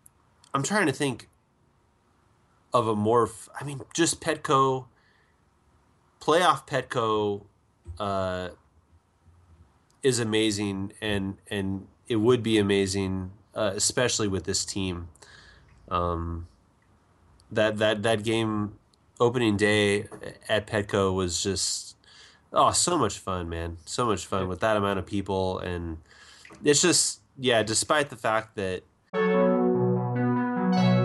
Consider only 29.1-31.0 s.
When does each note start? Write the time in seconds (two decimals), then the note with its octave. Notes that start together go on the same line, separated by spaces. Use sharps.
29.13 F#3 A4 C#5
29.34 B3
29.54 F#3
29.74 B2
29.96 B2
30.15 B3
30.36 B3
30.56 F#3
30.72 F#5
30.76 B2 C#5 E5